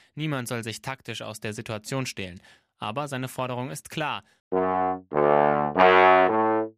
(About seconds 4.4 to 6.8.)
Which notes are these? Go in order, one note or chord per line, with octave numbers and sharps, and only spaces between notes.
F#2
D2
F#2
A2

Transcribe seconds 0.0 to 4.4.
Niemand soll sich taktisch aus der Situation stehlen. Aber seine Forderung ist klar.